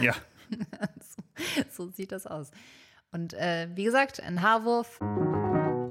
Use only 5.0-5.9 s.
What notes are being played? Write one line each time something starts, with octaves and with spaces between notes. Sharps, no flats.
G#2
D#3 F#3 F#4
G#2 G#4
F#4
D#3 F#3 D#4
B2 F#4